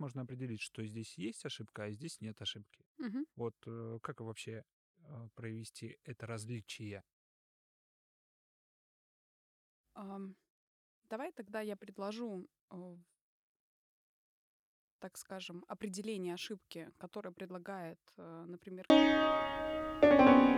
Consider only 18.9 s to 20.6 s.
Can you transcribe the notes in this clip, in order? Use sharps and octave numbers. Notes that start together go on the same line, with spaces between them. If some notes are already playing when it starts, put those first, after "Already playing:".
Already playing: C#4 D#4
D4
C#4
C4
B3 C#4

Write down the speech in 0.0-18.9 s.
можно определить, что здесь есть ошибка, а здесь нет ошибки? Мгм. Вот э, как вообще э, провести это различие? Давай тогда я предложу, э, так скажем, определение ошибки, которое предлагает, э, например,